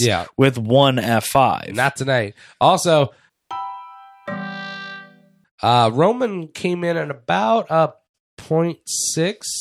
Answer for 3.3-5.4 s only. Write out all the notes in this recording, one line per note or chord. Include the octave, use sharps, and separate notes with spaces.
G5 A#5 B5 E6
E3 G3 B3 G4 D5 C6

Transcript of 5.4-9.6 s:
uh, Roman came in at about a 0.6